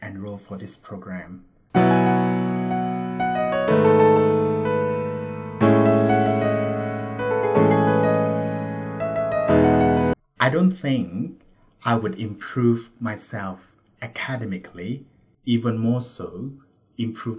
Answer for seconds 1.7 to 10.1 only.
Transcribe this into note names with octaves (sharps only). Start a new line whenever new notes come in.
B2 F#3 B3 E4 F#5
G#5
F#5
F#5
F#5
D#5
C#5
G#2 D#3 A3 B4
A4
A4
A4
B4
A2 G#3 C#4 E4
E5
F#5
E5
D#5
B4
A4
G#4
A2 E3 G#3 C#4 A4
G#4
B4
D#5
E5
E5
D#5
E2 B2 G#3 B3 D#4 E5
F#5
F#5
B4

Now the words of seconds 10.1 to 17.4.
I don't think I would improve myself academically, even more so, improve